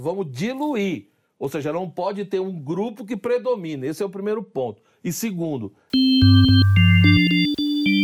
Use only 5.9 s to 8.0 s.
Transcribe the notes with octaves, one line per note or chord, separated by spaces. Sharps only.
C4
G2
G2
F3
D4
D4
D4
G3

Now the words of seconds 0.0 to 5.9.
Vamos diluir. Ou seja, não pode ter um grupo que predomine. Esse é o primeiro ponto. E segundo,